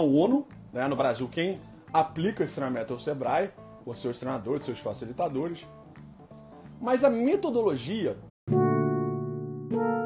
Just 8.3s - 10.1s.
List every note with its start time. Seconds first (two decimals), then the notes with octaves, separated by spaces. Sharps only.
8.48 A#2 D3 A3 F#4
9.71 A#3 A4 A#4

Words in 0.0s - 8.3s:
ONU, né, no Brasil. Quem aplica esse treinamento é o Sebrae, os seus treinadores, os seus facilitadores. Mas a metodologia